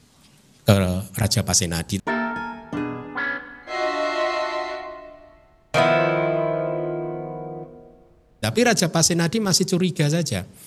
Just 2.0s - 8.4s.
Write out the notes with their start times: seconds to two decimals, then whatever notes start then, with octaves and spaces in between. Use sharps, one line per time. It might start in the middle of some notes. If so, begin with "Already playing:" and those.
2.07 A#3 G4 A4 A#4 E5
2.36 G#5
2.73 B2 D4 G#4
3.15 B3 C#4
3.69 D4 F4 F#4 D#5 E5 C7
5.74 D#3 F3 B3 E4